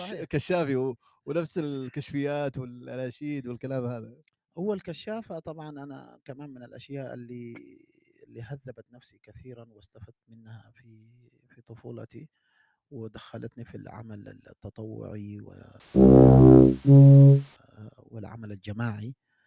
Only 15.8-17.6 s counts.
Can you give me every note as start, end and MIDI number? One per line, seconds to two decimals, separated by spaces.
15.95 16.66 36
16.86 17.30 49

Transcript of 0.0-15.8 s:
صحيح. كشافي و... ونفس الكشفيات والأناشيد والكلام هذا هو الكشافة طبعا أنا كمان من الأشياء اللي اللي هذبت نفسي كثيرا واستفدت منها في في طفولتي ودخلتني في العمل التطوعي